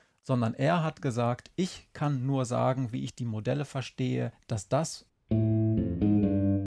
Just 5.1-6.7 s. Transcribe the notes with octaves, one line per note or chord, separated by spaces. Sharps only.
A2
F2
G#2
G2